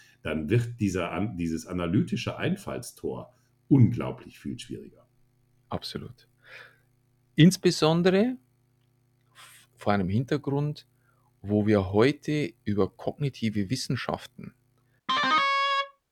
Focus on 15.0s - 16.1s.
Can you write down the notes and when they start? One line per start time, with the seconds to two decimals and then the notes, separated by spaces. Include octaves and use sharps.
15.09 C4
15.17 D5
15.24 C4
15.31 D#4
15.38 C#5